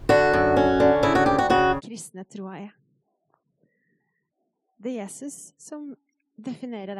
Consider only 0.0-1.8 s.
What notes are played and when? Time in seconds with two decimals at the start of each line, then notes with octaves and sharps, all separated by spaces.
0.09 D3 F#4
0.33 F#2
0.56 C#4
0.80 D3
1.03 C#3 E4
1.15 F#4
1.26 D2 G4
1.38 F#4
1.50 C#3 F#4